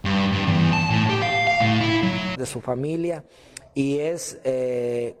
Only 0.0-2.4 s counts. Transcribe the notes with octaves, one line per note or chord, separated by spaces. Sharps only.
G2
G2
E2
A5
A2
G4
F5
F5
A2
E4
F#3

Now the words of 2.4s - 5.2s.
de su familia, y es eh,